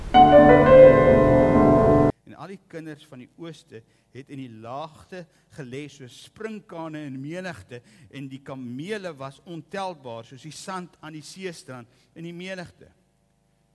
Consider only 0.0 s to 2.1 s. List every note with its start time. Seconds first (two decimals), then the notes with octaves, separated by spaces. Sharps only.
0.14 D2 F#5
0.32 D5
0.38 D2
0.49 B4
0.61 D2
0.66 C5
0.84 E1 C5
1.08 D2
1.31 E1
1.55 D2
1.77 D2